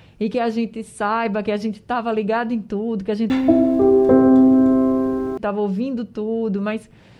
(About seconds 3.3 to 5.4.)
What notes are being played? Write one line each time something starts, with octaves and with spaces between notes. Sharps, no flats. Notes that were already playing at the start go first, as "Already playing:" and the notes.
Already playing: C4
E4
G4
C4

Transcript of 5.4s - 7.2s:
estava ouvindo tudo, mas